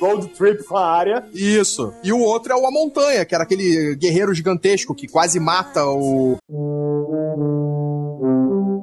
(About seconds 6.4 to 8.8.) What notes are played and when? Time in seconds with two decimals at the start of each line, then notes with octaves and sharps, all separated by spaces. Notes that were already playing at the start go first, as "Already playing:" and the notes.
6.51 D3
7.07 D#3
7.35 D3
8.19 C3
8.48 G3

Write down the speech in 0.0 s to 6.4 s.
road trip com a área. Isso. E o outro é o A Montanha, que era aquele guerreiro gigantesco que quase mata o.